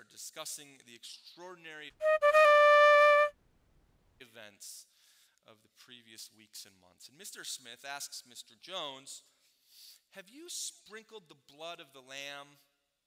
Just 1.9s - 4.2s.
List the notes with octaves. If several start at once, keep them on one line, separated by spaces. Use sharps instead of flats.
D#5
D5
D#5
D5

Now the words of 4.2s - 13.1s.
events of the previous weeks and months. And Mr. Smith asks Mr. Jones, Have you sprinkled the blood of the lamb